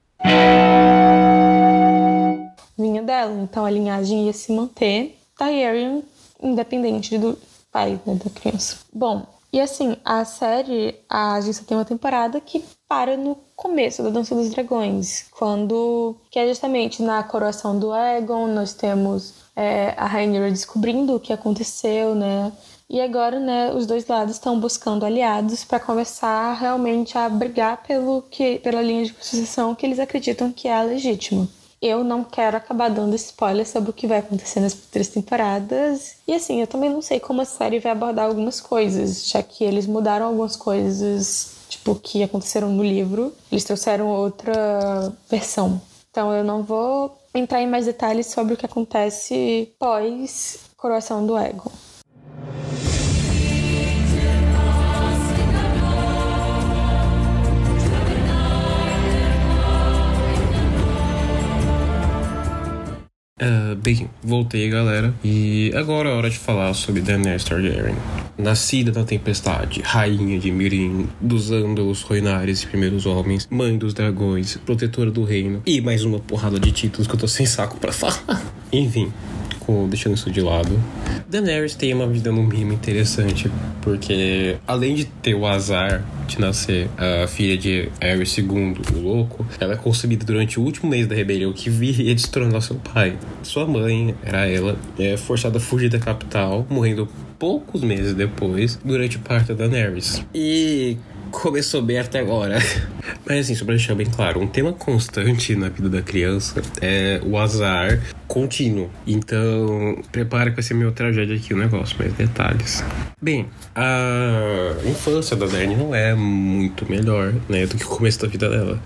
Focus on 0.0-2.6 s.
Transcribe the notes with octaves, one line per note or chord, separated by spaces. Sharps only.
F#3 D#4 B4 F#5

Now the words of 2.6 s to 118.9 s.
vinha dela, então a linhagem ia se manter Targaryen independente do pai né, da criança. Bom, e assim, a série, a gente tem uma temporada que para no começo da Dança dos Dragões, quando que é justamente na coroação do Aegon, nós temos é, a Rhaenyra descobrindo o que aconteceu, né? E agora, né, os dois lados estão buscando aliados para começar realmente a brigar pelo que, pela linha de sucessão que eles acreditam que é legítima. Eu não quero acabar dando spoiler sobre o que vai acontecer nas três temporadas. E assim, eu também não sei como a série vai abordar algumas coisas, já que eles mudaram algumas coisas, tipo, que aconteceram no livro. Eles trouxeram outra versão. Então eu não vou entrar em mais detalhes sobre o que acontece pós Coroação do Ego. Bem, voltei galera, e agora é hora de falar sobre Daenerys Targaryen. Nascida da tempestade, rainha de Mirim, dos Andals, Roinares e Primeiros Homens, mãe dos dragões, protetora do reino, e mais uma porrada de títulos que eu tô sem saco para falar. Enfim, com, deixando isso de lado. Daenerys tem uma vida no mínimo interessante, porque além de ter o azar de nascer a filha de Aerys II, o louco, ela é concebida durante o último mês da rebelião que viria destronar seu pai. Sua mãe, era ela, é forçada a fugir da capital, morrendo poucos meses depois, durante o parto da Daenerys. E começou bem até agora. Mas assim, só pra deixar bem claro, um tema constante na vida da criança é o azar contínuo. Então, prepara que vai ser meio tragédia aqui o negócio, mais detalhes. Bem, a infância da Dani não é muito melhor, né, do que o começo da vida dela.